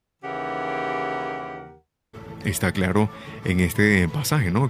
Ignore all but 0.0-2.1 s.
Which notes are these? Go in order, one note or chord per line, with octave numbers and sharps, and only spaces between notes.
D#2 C#3 E3 G4 A#4 F#5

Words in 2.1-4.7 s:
Está claro en este pasaje, ¿no?